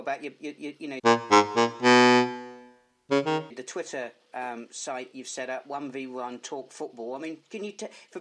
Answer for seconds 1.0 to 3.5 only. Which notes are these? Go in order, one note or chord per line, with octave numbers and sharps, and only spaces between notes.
A#2
G#2
A#2
B2
C#3
D#3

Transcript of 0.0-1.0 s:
about your, your, your you know,